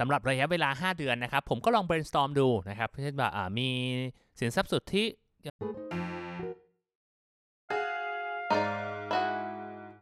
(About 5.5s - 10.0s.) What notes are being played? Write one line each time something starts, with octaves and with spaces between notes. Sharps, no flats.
A3 G#4 B4
D#4 C5
F2
F#4 A#4
F#4 G#4 F5
G#2 D#4 C5 D5
E4 F#4 G#4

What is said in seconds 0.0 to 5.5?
สำหรับระยะเวลา 5 เดือนนะครับ ผมก็ลอง brainstorm ดูนะครับเช่นว่ามี สินทรัพย์สุทธิ